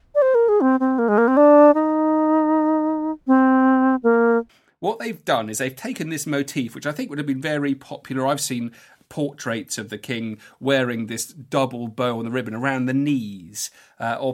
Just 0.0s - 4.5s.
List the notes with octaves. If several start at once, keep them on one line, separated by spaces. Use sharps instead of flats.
D5
C5
A#4
G#4
C4
C4
A#3
G#3
A#3
C4
D4
D#4
C4
A#3